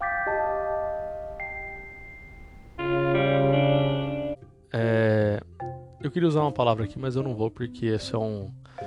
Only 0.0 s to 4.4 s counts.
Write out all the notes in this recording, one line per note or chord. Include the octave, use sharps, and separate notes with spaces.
F5 G5 D6 G6 A6 B6
G4 D#5 F5 A5
G5 C7
C#3 F4
G3
D4